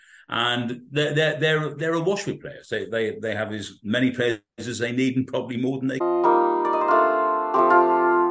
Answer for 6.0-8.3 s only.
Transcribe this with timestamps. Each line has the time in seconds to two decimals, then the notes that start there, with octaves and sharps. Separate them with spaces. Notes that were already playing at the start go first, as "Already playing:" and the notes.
Already playing: F3 C4 D#5 F5
6.24 G3 A#3 D#4
6.65 D5
6.73 D#5
6.81 C5
6.88 A3 D4 F4
7.54 F3 A3 C4 G4
7.70 F4